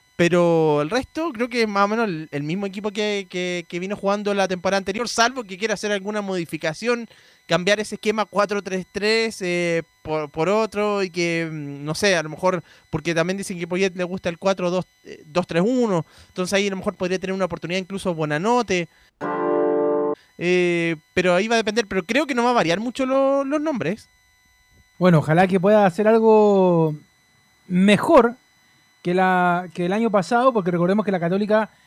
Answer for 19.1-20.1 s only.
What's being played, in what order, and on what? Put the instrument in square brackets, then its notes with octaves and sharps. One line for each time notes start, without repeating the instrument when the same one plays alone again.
[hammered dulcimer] D3 F3 G3 G4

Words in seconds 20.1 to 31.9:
eh, pero ahí va a depender, pero creo que no va a variar mucho lo- los nombres. Bueno, ojalá que pueda hacer algo mejor que, la, el año pasado, porque recordemos que la Católica